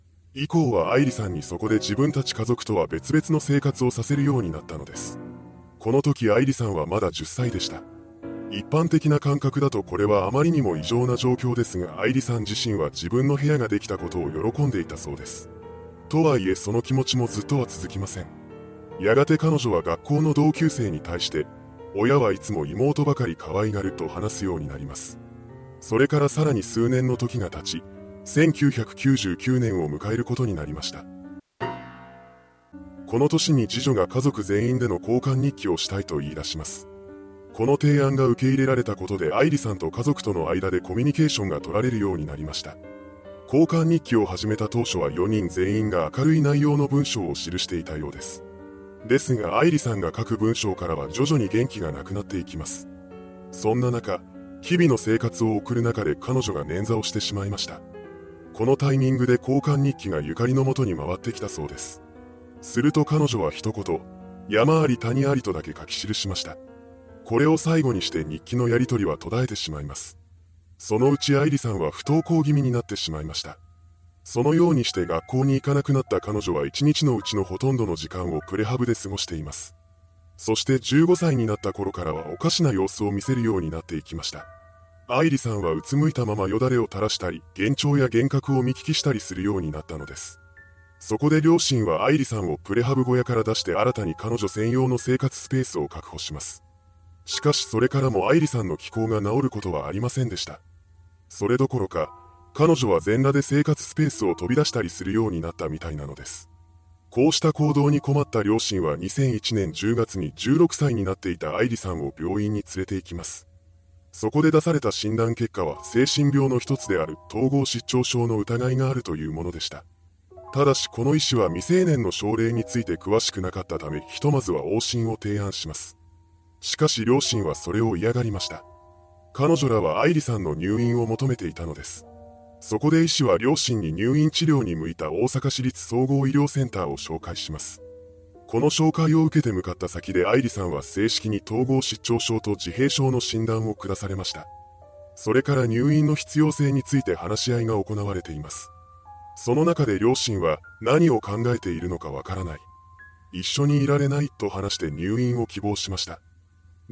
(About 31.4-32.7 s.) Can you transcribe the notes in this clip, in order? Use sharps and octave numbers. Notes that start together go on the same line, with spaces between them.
B1 C3 F#3 A#5 B5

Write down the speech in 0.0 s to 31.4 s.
以降は愛理さんにそこで自分たち家族とは別々の生活をさせるようになったのです。この時愛理さんはまだ10歳でした。一般的な感覚だとこれはあまりにも異常な状況ですが愛理さん自身は自分の部屋ができたことを喜んでいたそうです。とはいえその気持ちもずっとは続きません。やがて彼女は学校の同級生に対して親はいつも妹ばかり可愛がると話すようになります。それからさらに数年の時が経ち 1999年を迎えることになりました。